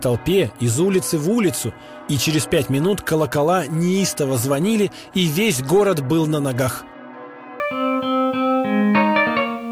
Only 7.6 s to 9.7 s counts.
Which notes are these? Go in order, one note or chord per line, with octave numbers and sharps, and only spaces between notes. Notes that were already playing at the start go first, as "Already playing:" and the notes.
Already playing: D5
C4
C4
C4
G#3
D#4 C#5
D5
A#3
C#5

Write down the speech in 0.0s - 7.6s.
толпе, из улицы в улицу, и через пять минут колокола неистово звонили, и весь город был на ногах.